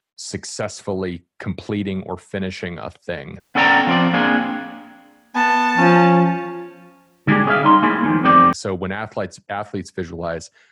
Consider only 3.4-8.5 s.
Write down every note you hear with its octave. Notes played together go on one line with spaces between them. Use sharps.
B3 C#4 A4 D5 G5 A#5
F3 C4 D5
A#3 C4 D4 G#4
B3 A5
F3 C#4
D3 G#3 D4 G4 G#4
C#4 G#4 C#5 E5 F5
G3 D#4 C6
A3 A#3 C#4 E4 G#4
E2 D#3 F3
F2 A3 C4 G4 C5 D5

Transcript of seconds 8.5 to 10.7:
So when athletes athletes visualize,